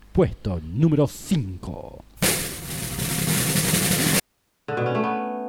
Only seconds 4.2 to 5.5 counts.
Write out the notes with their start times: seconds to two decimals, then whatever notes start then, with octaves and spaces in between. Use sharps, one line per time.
4.68 D3
4.77 B2
4.86 C#4
4.95 A3
5.04 B3